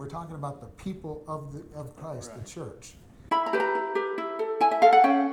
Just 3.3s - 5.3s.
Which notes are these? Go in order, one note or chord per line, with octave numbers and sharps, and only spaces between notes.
E4 B5
A#5
G4 B4
A#5
E4
G4 B4
E4
A4
E4 G#5
E5
A4 F5
F#5
C#4 G5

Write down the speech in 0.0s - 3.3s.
We're talking about the people of the of Christ, the church.